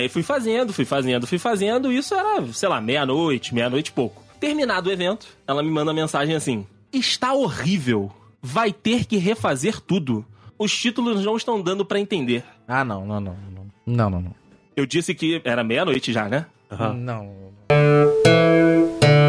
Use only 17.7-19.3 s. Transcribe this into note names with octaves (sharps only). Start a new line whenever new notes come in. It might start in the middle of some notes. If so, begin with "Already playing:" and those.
Already playing: D3
E3
D3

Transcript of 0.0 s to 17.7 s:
aí fui fazendo, fui fazendo, fui fazendo, e isso era, sei lá, meia-noite, meia-noite e pouco. Terminado o evento, ela me manda mensagem assim: Está horrível. Vai ter que refazer tudo. Os títulos não estão dando pra entender. Ah, não, não, não. Não, não, não. não. Eu disse que era meia-noite já, né? Aham. Não.